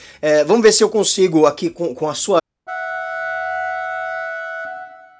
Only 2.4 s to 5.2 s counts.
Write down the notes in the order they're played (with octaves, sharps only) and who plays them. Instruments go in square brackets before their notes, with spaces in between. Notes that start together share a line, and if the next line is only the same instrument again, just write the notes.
[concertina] E5 F#5